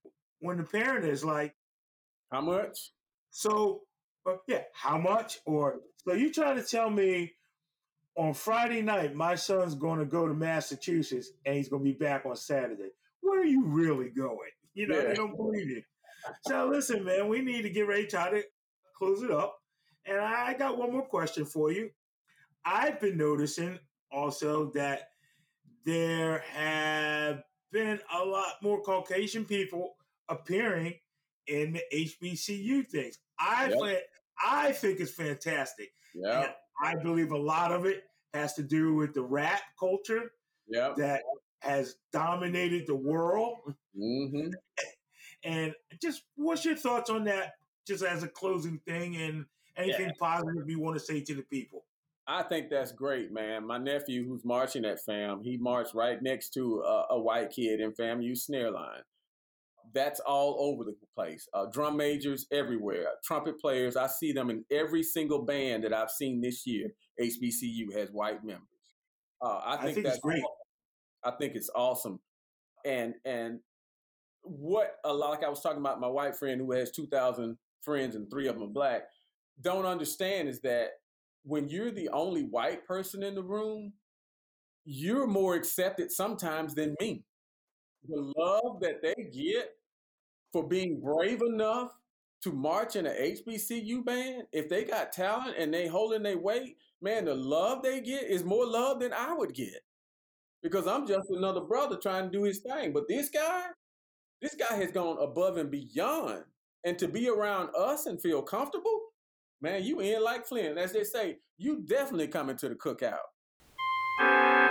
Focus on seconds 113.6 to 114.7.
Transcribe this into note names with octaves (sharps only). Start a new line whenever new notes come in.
C6
B3 C#4 G4 A4 C5 G#5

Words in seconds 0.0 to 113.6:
when the parent is like, "How much?" So, uh, yeah, how much? Or so you try to tell me on Friday night my son's going to go to Massachusetts and he's going to be back on Saturday. Where are you really going? You know, Yeah. they don't believe you. So listen, man, we need to get ready to try to close it up. And I got one more question for you. I've been noticing also that there have been a lot more Caucasian people appearing in the HBCU things. I Yep. I think it's fantastic. Yeah. I believe a lot of it has to do with the rap culture Yeah. that has dominated the world. Mm-hmm. And just what's your thoughts on that, just as a closing thing, and anything positive you want to say to the people? I think that's great, man. My nephew, who's marching at FAM, he marched right next to a, a white kid in FAMU snare line. That's all over the place. Uh, drum majors everywhere, trumpet players. I see them in every single band that I've seen this year. HBCU has white members. Uh, I, I think think that's great. I think it's awesome. And and what a lot like I was talking about my white friend who has two thousand friends and three of them are black. Don't understand is that when you're the only white person in the room, you're more accepted sometimes than me. The love that they get for being brave enough to march in an HBCU band, if they got talent and they holding their weight, man, the love they get is more love than I would get. Because I'm just another brother trying to do his thing. But this guy, this guy has gone above and beyond. And to be around us and feel comfortable, man, you in like Flynn. As they say, you definitely coming to the cookout.